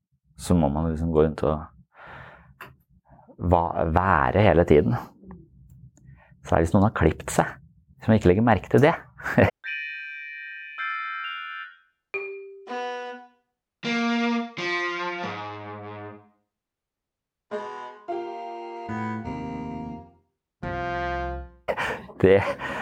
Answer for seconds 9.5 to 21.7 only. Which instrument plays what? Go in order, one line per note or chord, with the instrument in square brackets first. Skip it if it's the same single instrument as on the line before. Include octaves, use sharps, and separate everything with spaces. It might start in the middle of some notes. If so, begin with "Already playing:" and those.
[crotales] G6 A6 A#6 D7 D#7 F#7
E6 F6 G6 A6 C7 D7
F#6 F7
[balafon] G4
[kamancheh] B3
[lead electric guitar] A#3
F3
G#2
[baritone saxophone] B2 [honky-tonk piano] G#3
[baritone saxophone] A#3 [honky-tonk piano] F4 G4
[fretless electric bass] A2 [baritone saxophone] B3
[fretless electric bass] F1 D#2 C3 [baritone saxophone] A#3
[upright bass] C2 [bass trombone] F3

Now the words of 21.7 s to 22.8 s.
det